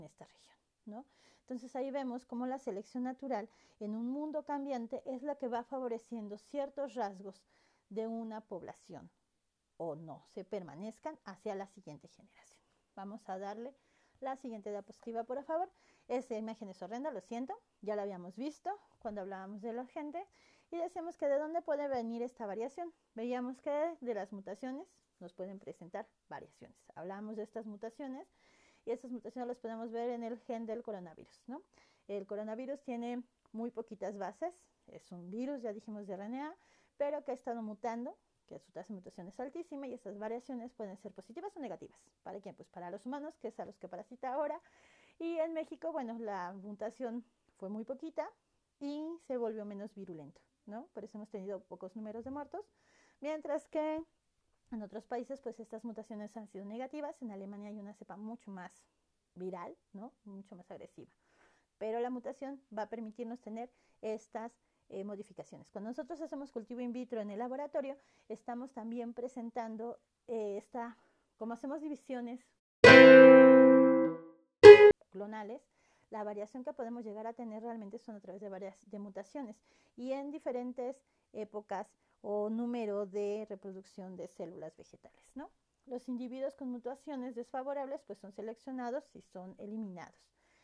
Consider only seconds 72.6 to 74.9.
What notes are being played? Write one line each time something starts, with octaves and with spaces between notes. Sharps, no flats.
E3 C4 B4
G#4 B4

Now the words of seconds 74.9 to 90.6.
clonales, la variación que podemos llegar a tener realmente son a través de varias de mutaciones y en diferentes épocas o número de reproducción de células vegetales, ¿no? Los individuos con mutaciones desfavorables pues son seleccionados y son eliminados.